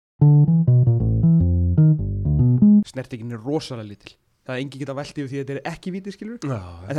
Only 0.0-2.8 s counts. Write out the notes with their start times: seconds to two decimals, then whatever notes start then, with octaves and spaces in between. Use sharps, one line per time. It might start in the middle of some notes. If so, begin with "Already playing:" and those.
0.21 D3
0.48 E3
0.67 B2
0.87 A#2
1.00 A1
1.23 E3
1.40 F2
1.78 D#3
1.99 G1
2.25 D2
2.39 B2
2.62 G#3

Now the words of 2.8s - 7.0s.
snertingin er rosalega lítil, það er engin geta velt yfir því að þetta er ekki vítið skilur, Já, en